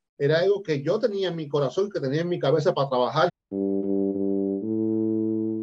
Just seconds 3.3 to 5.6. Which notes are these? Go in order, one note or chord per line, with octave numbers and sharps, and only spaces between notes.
G2
G2
G2
A2